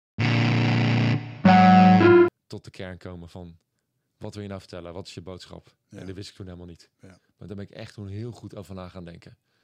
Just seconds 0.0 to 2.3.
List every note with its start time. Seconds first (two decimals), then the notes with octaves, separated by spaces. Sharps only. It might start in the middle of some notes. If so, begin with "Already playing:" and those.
0.19 A#2 D3
1.45 G#2 F#3 F#5
2.01 E4 F4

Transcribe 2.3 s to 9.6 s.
tot de kern komen van wat wil je nou vertellen? Wat is je boodschap? Ja. En dat wist ik toen helemaal niet. Ja. Maar daar ben ik echt toen heel goed over na gaan denken.